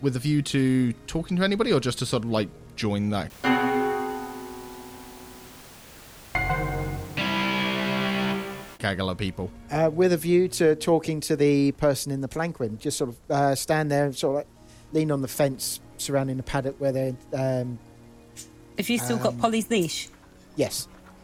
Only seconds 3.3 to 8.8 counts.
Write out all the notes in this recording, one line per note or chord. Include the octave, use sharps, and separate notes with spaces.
B2 C4 F#4 G#4 A5
F#1 F#5 C7
D#3 C5 F#5
G3 E4